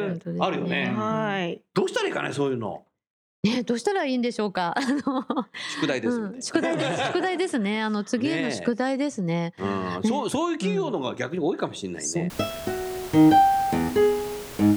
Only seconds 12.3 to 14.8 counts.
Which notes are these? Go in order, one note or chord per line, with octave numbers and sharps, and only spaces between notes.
E5
F#4
D#3
G5
E2
G#4
G#2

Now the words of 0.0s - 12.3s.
ね本当ですあるよねはい。どうしたらいいかね、そういうの。ねどうしたらいいんでしょうか？あの宿題ですうん、宿題です。宿題ですね。あの次への宿題ですね。うんそうそういう企業の方が逆に多いかもしれないそうね。